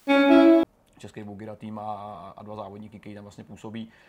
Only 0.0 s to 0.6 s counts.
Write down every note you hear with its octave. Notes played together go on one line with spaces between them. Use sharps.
C#4
E4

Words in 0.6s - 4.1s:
český Bugira tým a, a dva závodníky, kteří tam vlastně působí,